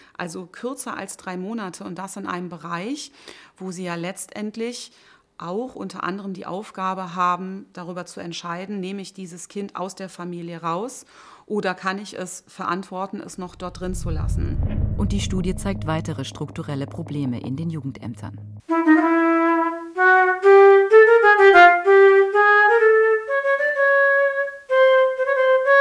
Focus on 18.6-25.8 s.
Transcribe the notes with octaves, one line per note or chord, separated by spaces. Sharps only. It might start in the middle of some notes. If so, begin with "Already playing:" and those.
E4
D#4
F4
E4
F#4
G4
A4
A#4
G#4
G4
F4
G4
G#4
A#4
A4
C#5
C#5
D5
C#5
C5
C5
C#5
C5
C#5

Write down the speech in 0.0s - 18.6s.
Also kürzer als drei Monate und das in einem Bereich, wo sie ja letztendlich auch unter anderem die Aufgabe haben, darüber zu entscheiden, nehme ich dieses Kind aus der Familie raus oder kann ich es verantworten, es noch dort drin zu lassen. Und die Studie zeigt weitere strukturelle Probleme in den Jugendämtern.